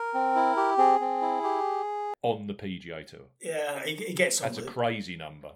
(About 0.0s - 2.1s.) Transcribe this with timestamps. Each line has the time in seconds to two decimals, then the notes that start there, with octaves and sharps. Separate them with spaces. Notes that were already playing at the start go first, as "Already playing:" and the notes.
Already playing: A#4
0.14 C4
0.35 E4
0.57 G4
0.78 C4 G#4
1.00 C4
1.21 E4
1.43 G4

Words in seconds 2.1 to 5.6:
on the PGA Tour. Yeah, he, he gets on That's a with crazy number.